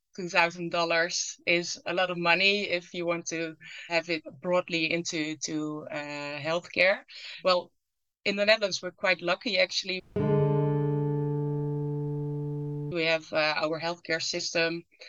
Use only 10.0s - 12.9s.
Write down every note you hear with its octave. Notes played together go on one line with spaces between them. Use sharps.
D3 G#3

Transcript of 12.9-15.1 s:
We have uh, our healthcare system